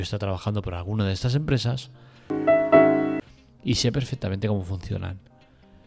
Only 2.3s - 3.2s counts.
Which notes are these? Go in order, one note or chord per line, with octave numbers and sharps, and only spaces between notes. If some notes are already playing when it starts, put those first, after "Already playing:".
Already playing: G#2 D#3 G#3 C#4 F#4
E5
G#2 D#3 G#3 C#4 F#4 E5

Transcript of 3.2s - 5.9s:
y sé perfectamente cómo funcionan.